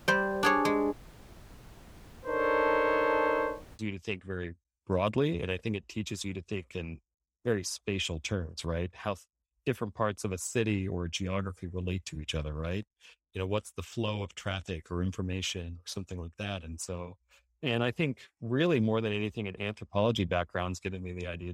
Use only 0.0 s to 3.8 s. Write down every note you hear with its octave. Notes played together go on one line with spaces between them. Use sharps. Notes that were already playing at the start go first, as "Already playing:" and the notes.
G3 C5
D4 G#4 C#5
G#3
D4 D#4 A4 A#4 C5 C#5